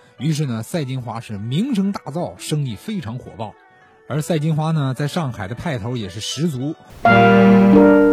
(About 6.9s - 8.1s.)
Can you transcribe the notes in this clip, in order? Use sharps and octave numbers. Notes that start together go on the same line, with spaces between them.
A#2 G3 F5
D4 A#4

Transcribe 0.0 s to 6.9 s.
于是呢，赛金花是名声大噪，生意非常火爆。而赛金花呢，在上海的派头也是十足，